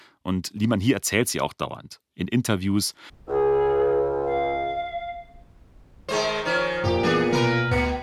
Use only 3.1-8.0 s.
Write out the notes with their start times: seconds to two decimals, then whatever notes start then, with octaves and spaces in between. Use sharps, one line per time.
3.28 C#2 G#4
4.25 F5
6.08 D#3 G#3 C5
6.45 D#3 F3 C#4
6.84 F2 A#2 G4
7.03 E3 B3 D4 G#4
7.32 B2 A#4 B4
7.71 D2 B2 B3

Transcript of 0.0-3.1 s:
Und Liman Hee erzählt sie auch dauernd. In Interviews,